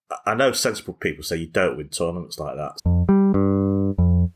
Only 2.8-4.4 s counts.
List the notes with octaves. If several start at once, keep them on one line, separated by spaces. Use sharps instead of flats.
F2
G3
G2
F2